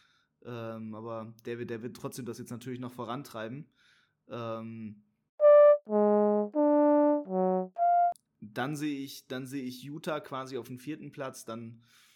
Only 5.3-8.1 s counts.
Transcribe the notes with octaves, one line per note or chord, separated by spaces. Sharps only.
D5
G#3
D4
F#3
F5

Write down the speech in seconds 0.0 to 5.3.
Ähm, aber der wird, der wird trotzdem das jetzt natürlich noch vorantreiben. Ähm,